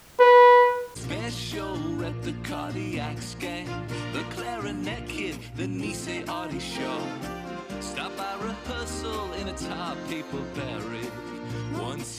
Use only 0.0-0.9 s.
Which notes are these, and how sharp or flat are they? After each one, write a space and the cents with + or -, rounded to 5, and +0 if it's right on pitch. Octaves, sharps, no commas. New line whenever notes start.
B4 -15